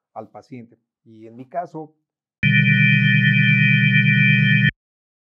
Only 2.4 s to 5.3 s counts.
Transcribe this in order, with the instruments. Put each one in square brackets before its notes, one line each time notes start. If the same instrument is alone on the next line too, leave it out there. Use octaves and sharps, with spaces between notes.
[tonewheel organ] B2 D3 D#3 G3